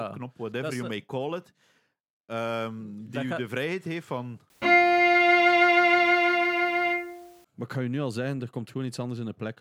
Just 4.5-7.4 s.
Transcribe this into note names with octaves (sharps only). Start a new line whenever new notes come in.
F4 F5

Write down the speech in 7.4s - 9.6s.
Maar ik ga je nu al zeggen, er komt gewoon iets anders in de plek.